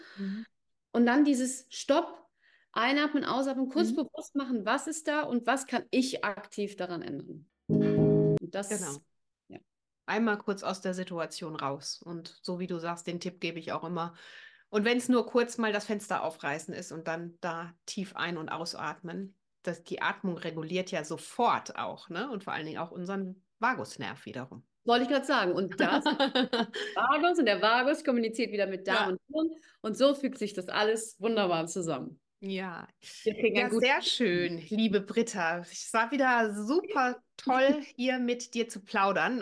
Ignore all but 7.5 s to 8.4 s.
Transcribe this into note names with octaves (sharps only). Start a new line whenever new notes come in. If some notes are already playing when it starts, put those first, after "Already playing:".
D#3 G#3 C4 D#4 G#4
D#3 G#3 C4 D#4 G#4